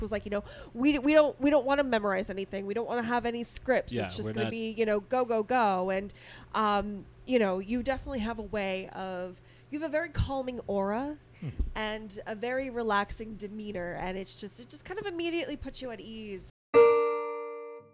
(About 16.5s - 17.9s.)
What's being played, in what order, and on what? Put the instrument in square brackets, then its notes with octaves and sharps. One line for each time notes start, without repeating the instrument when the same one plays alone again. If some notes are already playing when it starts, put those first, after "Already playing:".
[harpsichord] D4 A#4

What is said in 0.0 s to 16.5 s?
was like you know we, we don't we don't want to memorize anything we don't want to have any scripts Yeah, it's just going to be you know go go go and um, you know you definitely have a way of you have a very calming aura hmm. and a very relaxing demeanor and it's just it just kind of immediately puts you at ease.